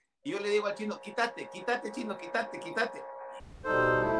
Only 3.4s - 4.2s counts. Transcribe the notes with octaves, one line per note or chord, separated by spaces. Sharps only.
B2 G3 D#4 A4 C5
A3 E4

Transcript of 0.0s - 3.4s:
Y yo le digo al chino, quítate, quítate, chino, quítate, quítate.